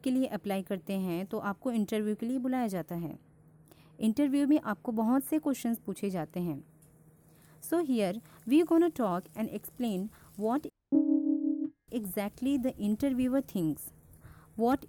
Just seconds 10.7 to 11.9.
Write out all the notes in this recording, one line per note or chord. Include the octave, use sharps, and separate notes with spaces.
C#4 D#4